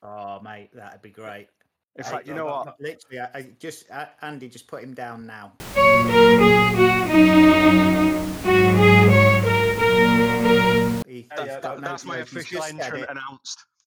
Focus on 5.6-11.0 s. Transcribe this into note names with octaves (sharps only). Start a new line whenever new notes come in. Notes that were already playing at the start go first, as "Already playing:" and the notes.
A#2 F#3 C#5
A#4
G#4
F#4
F#2 F#3 D#4
G#2 F#3 F#4
G#4
C#5
A#4
A#2 F#3 A#4
A#4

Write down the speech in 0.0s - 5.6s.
Oh, mate, that'd be great. In Hey, fact, you that- know that- what? that- Literally, I, I just uh, Andy, just put him down now.